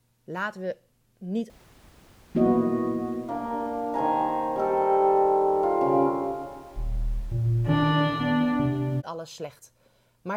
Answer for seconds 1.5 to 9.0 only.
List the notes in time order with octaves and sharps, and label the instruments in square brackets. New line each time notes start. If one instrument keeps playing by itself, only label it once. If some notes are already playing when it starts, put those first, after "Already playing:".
[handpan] A#3 B3 E4 F#4 D#5
[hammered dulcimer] A#3 D4
D#3 C5 G#5 A#5
G3 D#4 A4
F4 G4
C#3
[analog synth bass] D#1
A#2
[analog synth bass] D#3 [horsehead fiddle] D4
[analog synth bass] B3
C3